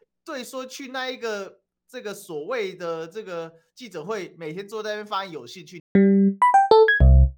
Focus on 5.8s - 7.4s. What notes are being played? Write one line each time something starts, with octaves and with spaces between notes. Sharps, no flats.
G3
B5
G5
A4
G#6
C2